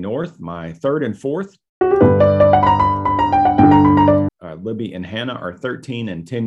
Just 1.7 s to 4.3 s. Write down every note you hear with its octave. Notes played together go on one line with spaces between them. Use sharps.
F#4
G4
G2 D3 B4
D5
D5
F#5
B5
A#5
B5
B5
A#5
G5
F#5
G2 D3 G5
A#5
B5
A#5
D5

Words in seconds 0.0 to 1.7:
North. My third and fourth,